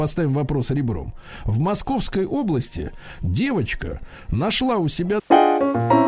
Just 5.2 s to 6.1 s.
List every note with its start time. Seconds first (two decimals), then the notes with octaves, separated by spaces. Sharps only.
5.30 D4 F4 G#4 D#5 F#5 G5
5.61 C#4
5.74 A#2
5.90 C4 C#4 E4 A#5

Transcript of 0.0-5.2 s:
поставим вопрос ребром. В Московской области девочка нашла у себя